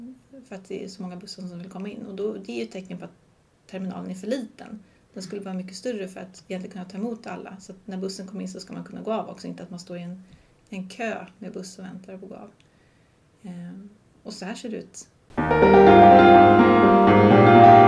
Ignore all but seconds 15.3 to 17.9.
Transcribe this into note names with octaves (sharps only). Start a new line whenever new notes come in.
D#2
A#4
G3 A#4
G4
G#2 F4
G4
C4
F4
G#2
A#3
G3
G#2
A#2 G4
F4
A#3
G4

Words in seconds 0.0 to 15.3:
För att det är så många bussar som vill komma in. Och då, det är ju ett tecken på att terminalen är för liten. Den skulle vara mycket större för att egentligen kunna ta emot alla. Så när bussen kommer in så ska man kunna gå av också. Inte att man står i en, en kö med buss och väntar på att gå av. Ehm, och så här ser det ut